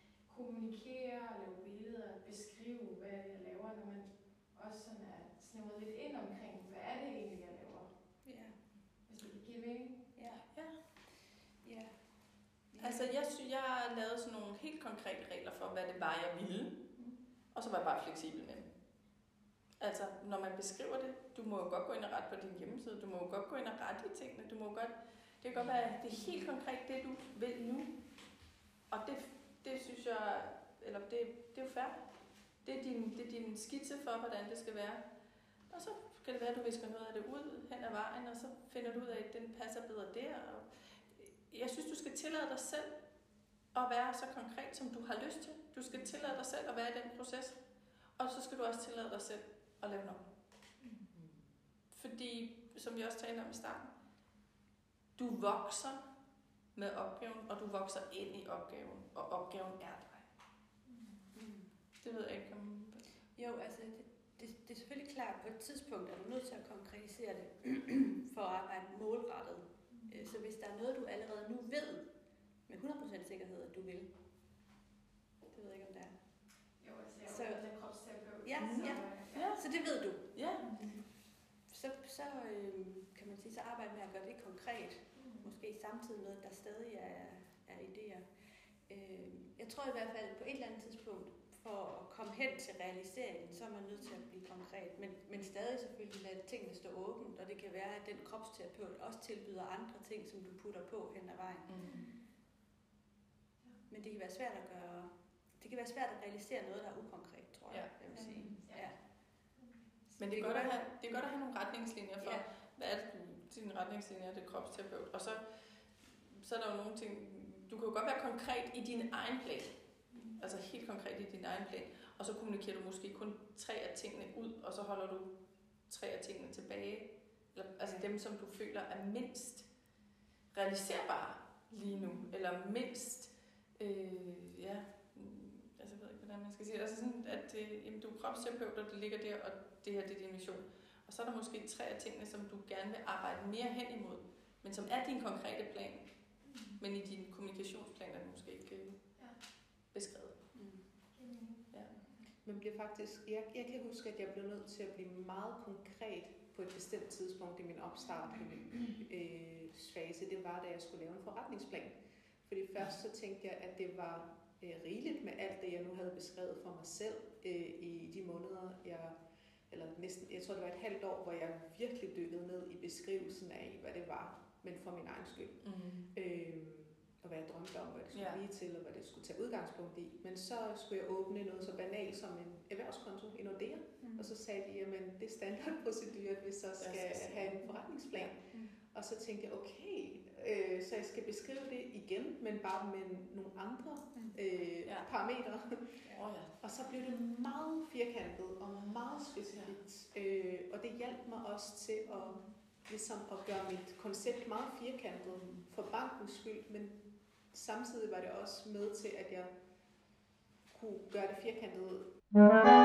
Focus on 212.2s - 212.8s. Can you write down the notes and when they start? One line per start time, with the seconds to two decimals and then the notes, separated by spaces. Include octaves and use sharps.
212.34 G#3
212.48 A3
212.63 B3 G#4 D5 G#5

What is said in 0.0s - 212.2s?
kommunikere, og lave billeder, beskrive, hvad jeg laver, når man også sådan er snævret lidt ind omkring, hvad er det egentlig, jeg laver, Ja. hvis det kan give mening. Ja. Ja. Ja. Altså, jeg, sy- jeg lavede sådan nogle helt konkrete regler for, hvad det var, jeg ville. Og så var jeg bare fleksibel med dem. Altså, når man beskriver det, du må jo godt gå ind og rette på din hjemmeside, du må jo godt gå ind og rette i tingene, du må godt, det kan godt være, det er helt konkret det, du vil nu. Og det, det synes jeg, eller det, det er jo fair. Det er, din, det er din skitse for, hvordan det skal være. Og så kan det være, at du visker noget af det ud hen ad vejen, og så finder du ud af, at den passer bedre der. Og jeg synes, du skal tillade dig selv at være så konkret, som du har lyst til. Du skal tillade dig selv at være i den proces. Og så skal du også tillade dig selv at lave noget. Fordi, som vi også talte om i starten, du vokser med opgaven, og du vokser ind i opgaven, og opgaven er dig. Det ved jeg ikke om... Jo, altså, det, det, det er selvfølgelig klart, at på et tidspunkt er du nødt til at konkretisere det for at arbejde målrettet. Øh, så hvis der er noget, du allerede nu ved med 100% sikkerhed, at du vil, det ved jeg ikke, om det er. Så- er. Ja, så, ja. Ja, Så det ved du. ja. Så, så øh, kan man sige, så arbejde med at gøre det konkret. Måske samtidig med, at der stadig er, er idéer. Øh, jeg tror i hvert fald på et eller andet tidspunkt, for at komme hen til realiseringen, så er man nødt til at blive konkret. Men, men stadig selvfølgelig lade tingene stå åbent, og det kan være, at den kropsterapeut også tilbyder andre ting, som du putter på hen ad vejen. Mm. Men det kan være svært at gøre, det kan være svært at realisere noget, der er ukonkret, tror jeg, Ja. jeg vil sige. Ja. Ja. Men det er, godt at have, det er godt at have nogle retningslinjer for, Ja. hvad er det, dine retningslinjer, det er kropsterapeut. Og så, så er der jo nogle ting, du kan jo godt være konkret i din egen plan. Altså helt konkret i din egen plan. Og så kommunikerer du måske kun tre af tingene ud, og så holder du tre af tingene tilbage. Eller, altså dem, som du føler er mindst realiserbare lige nu. Eller mindst, øh, ja, mm, altså jeg ved ikke, hvordan man skal sige det. Altså sådan, at det, jamen, du er kropsterapeut, og det ligger der, og det her det er din mission. Og så er der måske tre af tingene, som du gerne vil arbejde mere hen imod, men som er din konkrete plan. Men i din kommunikationsplan er det måske ikke øh, Ja. beskrevet. Mm. Ja. Men bliver faktisk, jeg, jeg kan huske, at jeg blev nødt til at blive meget konkret på et bestemt tidspunkt i min opstart i min øh, fase. Det var, da jeg skulle lave en forretningsplan. Fordi først så tænkte jeg, at det var øh, rigeligt med alt det, jeg nu havde beskrevet for mig selv øh, i de måneder, jeg eller næsten, jeg tror det var et halvt år, hvor jeg virkelig dykkede ned i beskrivelsen af, hvad det var, men for min egen skyld. Mm. Øh, og hvad jeg drømte om, hvad det skulle ja. blive til, og hvad det skulle tage udgangspunkt i. Men så skulle jeg åbne noget så banalt som en erhvervskonto i Nordea, Mm. og så sagde de, at det er standardprocedure, at vi så skal skal have en forretningsplan. Mm. Og så tænkte jeg, okay, øh, så jeg skal beskrive det igen, men bare med nogle andre øh, Ja. parametre. Ja. Og så blev det meget firkantet og meget specifikt. Øh, og det hjalp mig også til at ligesom at gøre mit koncept meget firkantet for bankens skyld, men samtidig var det også med til, at jeg kunne gøre det firkantet